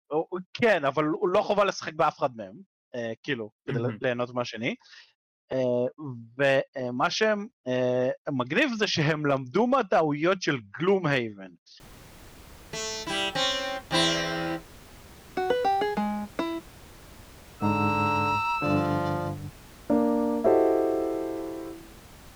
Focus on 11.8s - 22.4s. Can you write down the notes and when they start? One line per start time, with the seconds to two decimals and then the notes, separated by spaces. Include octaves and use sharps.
12.73 A3
13.07 G3 E4
13.35 C4 C#4
13.91 E2 C4 E4
15.37 F#4
15.50 B4
15.65 G4
15.81 G#4
15.97 G#3
16.39 E4
17.62 G#2 D3 A#5 E6
18.62 G2 D3 F3 D5
19.90 A#3 D4
20.44 E4 F#4 G4 A4 C5 D#5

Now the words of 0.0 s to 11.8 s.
כן, אבל הוא לא חובה לשחק באף אחד מהם, אה, כאילו, כדי ליהנות מהשני. אה, ומה שהם אה, מגניב זה שהם למדו מהטעויות של Gloomhaven.